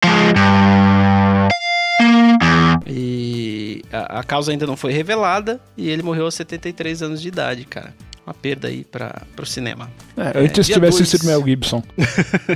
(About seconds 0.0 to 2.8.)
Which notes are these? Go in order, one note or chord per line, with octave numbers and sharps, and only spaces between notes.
F3 G#3
G2
F5
A#3
E2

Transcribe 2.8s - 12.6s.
E a, a, causa ainda não foi revelada e ele morreu aos 73 anos de idade, cara. Uma perda aí para o cinema. É, antes é, tivesse dois... sido Mel Gibson.